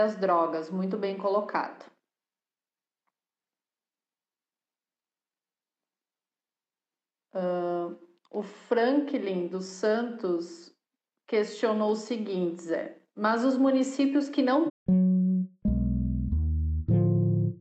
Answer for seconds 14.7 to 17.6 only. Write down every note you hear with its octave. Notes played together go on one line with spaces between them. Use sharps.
F#3
B1 G#3
D#2
A2 D3 F3